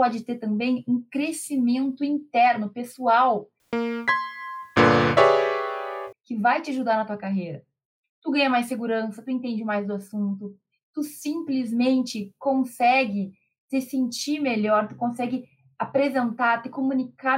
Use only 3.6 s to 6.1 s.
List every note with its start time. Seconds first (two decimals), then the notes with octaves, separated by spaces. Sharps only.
3.73 A#3
4.08 C6 G#6 B6
4.76 G1 A#2 D3 B4
5.17 G4 G#4 B4 C#5 D5 E5